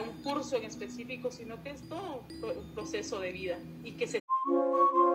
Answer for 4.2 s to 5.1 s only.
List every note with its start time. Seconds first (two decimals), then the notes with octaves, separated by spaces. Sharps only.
4.29 C6
4.45 C#4 F4 C5 C#6
4.72 C#6
4.92 C#4 F4 C5 C6